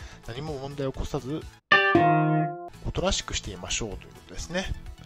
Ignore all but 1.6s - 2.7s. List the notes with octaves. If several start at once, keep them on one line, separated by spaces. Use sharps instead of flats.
G4 D5
D#3 F4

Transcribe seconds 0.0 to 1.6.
何も問題を起こさず、